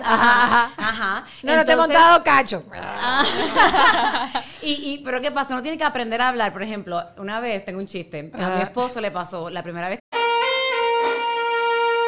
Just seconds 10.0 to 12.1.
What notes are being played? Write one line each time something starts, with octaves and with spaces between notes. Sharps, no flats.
A#4
C5
A#4
A#4